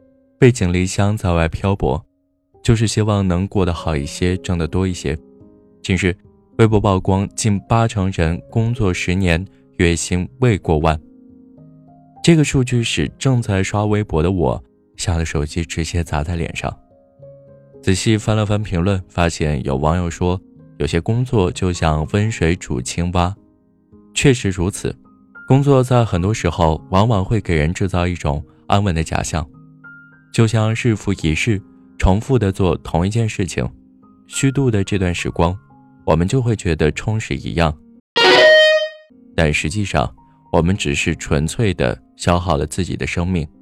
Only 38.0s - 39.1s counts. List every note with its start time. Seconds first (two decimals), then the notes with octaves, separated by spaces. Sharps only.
38.17 A#4
38.24 F#4
38.31 B4
38.38 D#5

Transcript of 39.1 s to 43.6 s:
但实际上，我们只是纯粹的消耗了自己的生命，